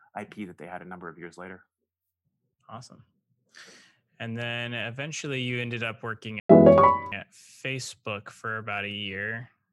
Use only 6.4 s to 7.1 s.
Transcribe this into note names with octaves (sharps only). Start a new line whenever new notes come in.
F#2 E3 G#3 B3 E5
C#5
C#6
B5